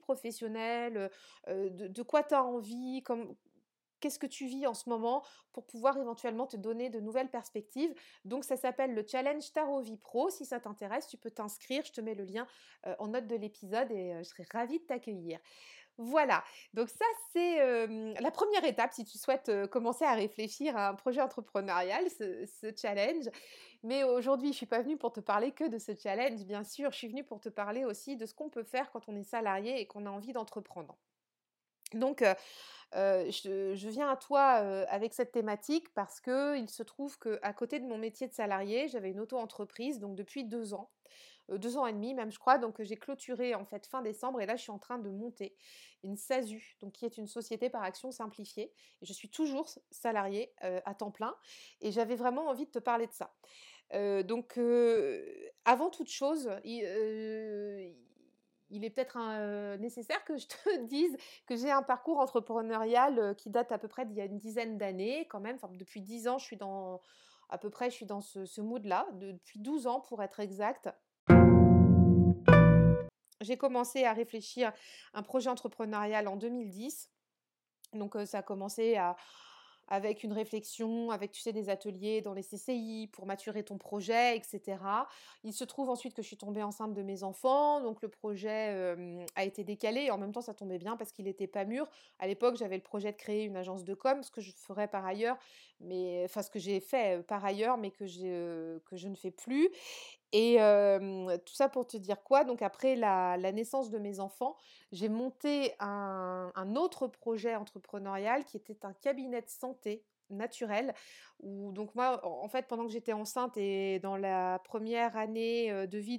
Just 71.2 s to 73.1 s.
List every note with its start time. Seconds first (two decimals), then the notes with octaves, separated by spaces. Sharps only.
71.30 F1 F#2 A#2 F3
72.48 A#1 E3 B4 D5